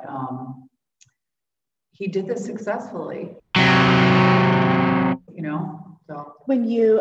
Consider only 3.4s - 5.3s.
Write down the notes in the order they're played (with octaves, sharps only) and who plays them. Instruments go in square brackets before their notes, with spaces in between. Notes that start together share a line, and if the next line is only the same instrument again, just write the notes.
[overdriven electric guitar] C3 F#3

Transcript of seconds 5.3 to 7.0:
you know. So When you